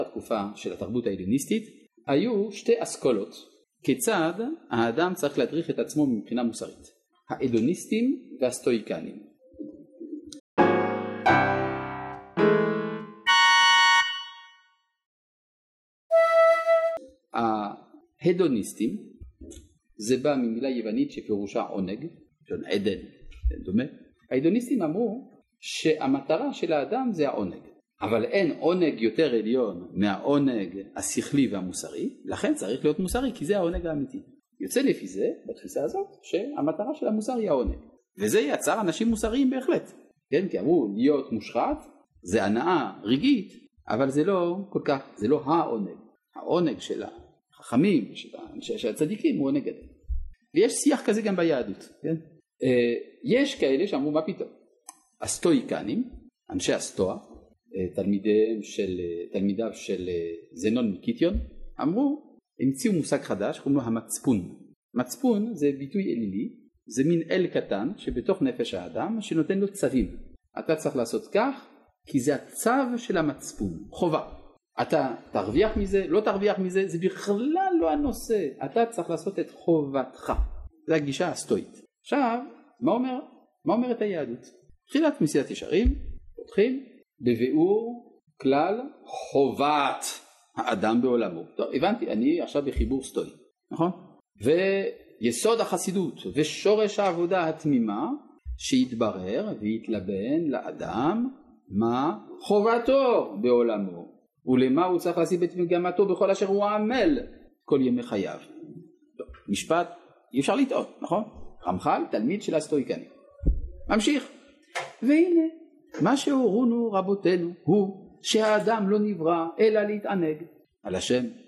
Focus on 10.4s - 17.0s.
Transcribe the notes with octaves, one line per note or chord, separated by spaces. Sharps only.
G#2 F3 A#3 C#4 F#4 G#5
C2 G2 E4 G4 F#5 G5
E3 G#3 A3
A#5 C#6 F#6
E5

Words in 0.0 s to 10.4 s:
התקופה של התרבות ההלניסטית, היו שתי אסכולות כיצד האדם צריך להדריך את עצמו מבחינה מוסרית, ההדוניסטים והסטואיקנים.